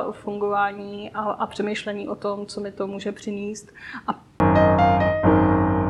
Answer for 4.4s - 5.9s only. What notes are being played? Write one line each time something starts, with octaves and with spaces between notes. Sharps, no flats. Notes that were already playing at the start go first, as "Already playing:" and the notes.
Already playing: G#1 F#2 D#3
D#5
F5
D#5
G#1 F#2 D#3